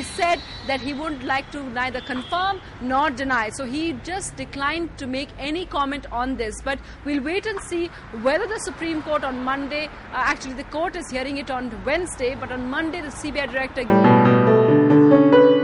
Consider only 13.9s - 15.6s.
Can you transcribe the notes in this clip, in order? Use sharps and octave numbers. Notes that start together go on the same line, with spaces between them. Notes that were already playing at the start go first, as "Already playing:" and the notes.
Already playing: A2 G3
B2
B2
A3
D3
D3
C#4
B4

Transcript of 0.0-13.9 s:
said that he wouldn't like to neither confirm nor deny so he just declined to make any comment on this but we'll wait and see whether the Supreme Court on Monday. Uh, actually, the court is hearing it on Wednesday, but on Monday, the CBI director